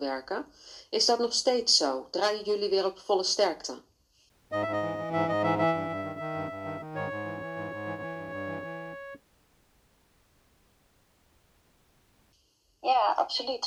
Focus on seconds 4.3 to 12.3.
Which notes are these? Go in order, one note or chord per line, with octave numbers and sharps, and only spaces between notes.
G#2 D#5
E5
G#2
D#5
E3
E3
G#2 E5
G#2 D#5
E3 E5
E3 E5
G2
G2
D#3
D#3
G2
G2
D#3
D#3
G#2 C#5
G#2
E3
E3
G#2
G#2
E3
E3
G2
G2
E3
E3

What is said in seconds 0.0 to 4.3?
werken. Is dat nog steeds zo? Draaien jullie weer op volle sterkte?